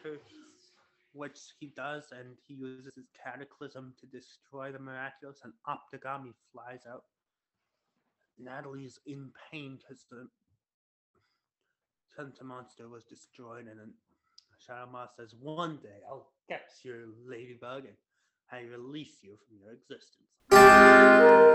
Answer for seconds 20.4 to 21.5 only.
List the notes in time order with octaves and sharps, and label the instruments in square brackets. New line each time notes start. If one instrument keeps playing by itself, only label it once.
[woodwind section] G#3 C4 F4 [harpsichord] G4 A5
[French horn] A#4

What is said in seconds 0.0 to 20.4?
her which he does and he uses his cataclysm to destroy the miraculous and optigami flies out. Natalie's in pain because the sentimonster was destroyed and then Shadow Moth says, One day I'll get you, Ladybug, and I release you from your existence.